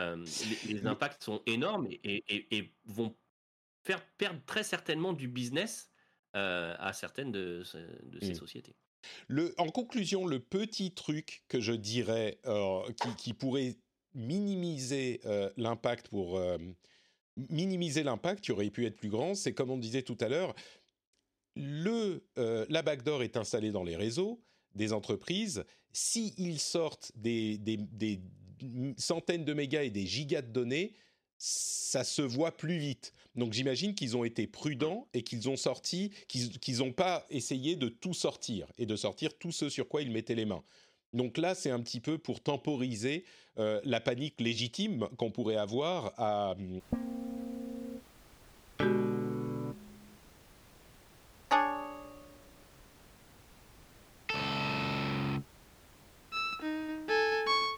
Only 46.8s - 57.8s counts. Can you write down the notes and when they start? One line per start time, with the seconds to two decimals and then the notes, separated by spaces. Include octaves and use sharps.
46.92 A#3 C4
48.80 B2 D3 G#3 F#4 G4
51.51 D4 G#4 C#5
54.30 C#2 A4
56.33 E6
56.62 D#4
57.08 A4 G#5
57.47 C#6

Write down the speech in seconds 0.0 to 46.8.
les, impacts sont énormes et, vont faire perdre très certainement du business à certaines de, ces mmh. sociétés. En conclusion, le petit truc que je dirais euh, qui, pourrait minimiser euh, l'impact pour euh, minimiser l'impact, qui aurait pu être plus grand, c'est comme on disait tout à l'heure, le la backdoor est installée dans les réseaux des entreprises. S'ils sortent des, centaines de mégas et des gigas de données, ça se voit plus vite. Donc j'imagine qu'ils ont été prudents et qu'ils ont sorti, qu'ils n'ont pas essayé de tout sortir et de sortir tout ce sur quoi ils mettaient les mains. Donc là, c'est un petit peu pour temporiser euh, la panique légitime qu'on pourrait avoir à,